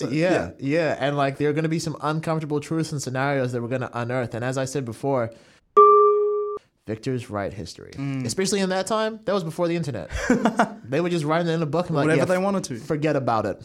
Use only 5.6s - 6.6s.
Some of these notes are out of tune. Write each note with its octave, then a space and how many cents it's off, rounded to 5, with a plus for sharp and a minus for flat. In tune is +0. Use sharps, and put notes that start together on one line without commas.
G#4 +0 D6 +0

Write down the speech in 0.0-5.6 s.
So, Yeah, yeah, and like there are gonna be some uncomfortable truths and scenarios that we're gonna unearth. And as I said before.